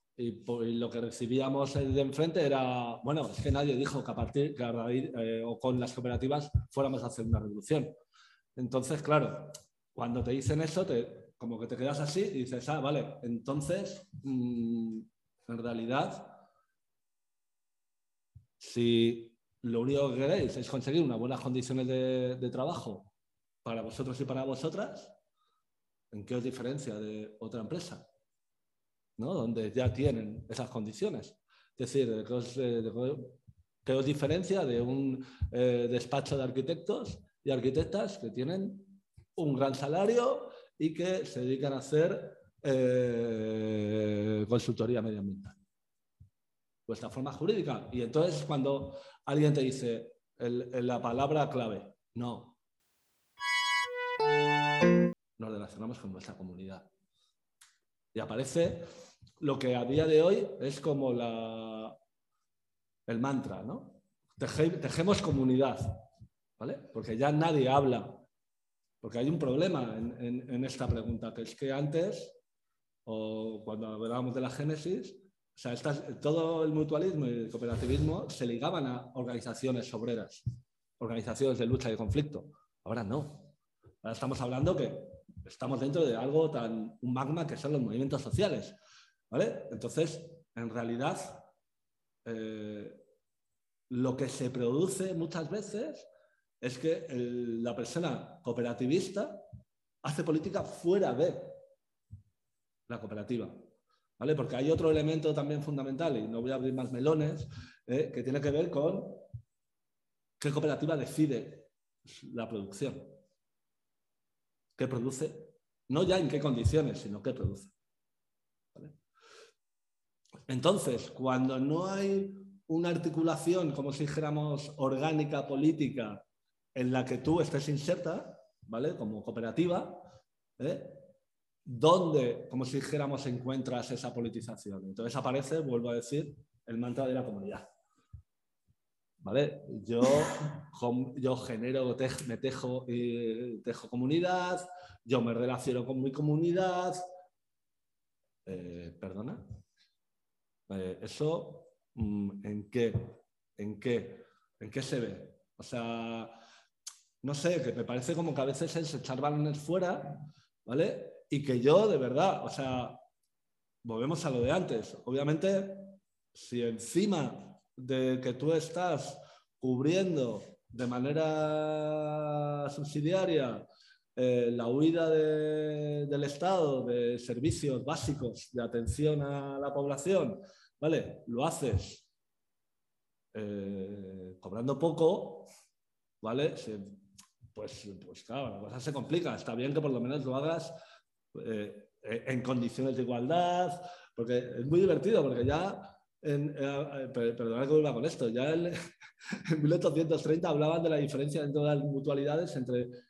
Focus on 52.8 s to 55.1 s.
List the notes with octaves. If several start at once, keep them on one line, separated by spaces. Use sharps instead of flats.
B5 C#6 G#6
B4
D3 A4 F#5 A5
F3 A#3 C5